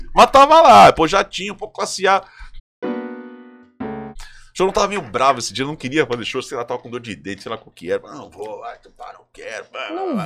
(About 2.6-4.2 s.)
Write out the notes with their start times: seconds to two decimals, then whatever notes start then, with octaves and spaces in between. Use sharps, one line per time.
2.83 A#3 B3 D4 F#4 B4
3.80 C#2 A3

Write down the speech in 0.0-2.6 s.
Mas tava lá, pô, jatinho, pô, classe A.